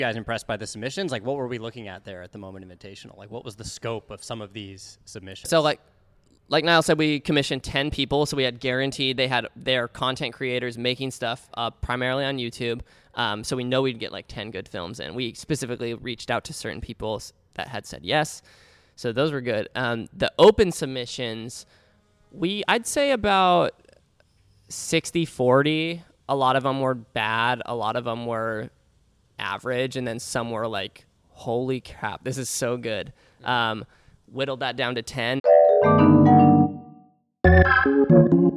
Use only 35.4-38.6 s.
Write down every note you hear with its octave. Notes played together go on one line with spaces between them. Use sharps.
B4 D5 E5 F#5
G#4 A#4
G2 D#3 A3 B3 D6
D3 A#3 B3 D4 D#4
G3 A#3 A#4 F#5
F#3 D4
E2 F3 F#4 C#5 F#5 A6
G5 C6 E6 G6 G#6
C#4 G#4
D#3 E3 A#3 F4 C#5
F3 C#4 F4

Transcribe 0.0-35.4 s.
guys impressed by the submissions? Like, what were we looking at there at the Moment Invitational? Like, what was the scope of some of these submissions? So like like Niles said, we commissioned ten people, so we had guaranteed they had their content creators making stuff uh, primarily on YouTube. Um, so we know we'd get like ten good films in. We specifically reached out to certain people that had said yes, so those were good. Um, the open submissions, we I'd say about 60-40. A lot of them were bad. A lot of them were average, and then some were like, "Holy crap, this is so good." Um, whittled that down to ten.